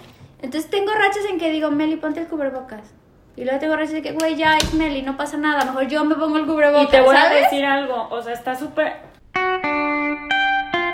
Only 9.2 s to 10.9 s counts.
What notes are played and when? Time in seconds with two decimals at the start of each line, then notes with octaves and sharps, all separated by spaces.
9.36 F#4
9.64 D4
10.31 G5
10.74 F4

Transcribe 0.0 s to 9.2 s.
Entonces tengo rachas en que digo, Meli, ponte el cubrebocas. Y luego tengo rachas de que, güey, ya es Meli, no pasa nada. Mejor yo me pongo el cubrebocas. Y te voy a ¿sabes? decir algo, o sea, está súper...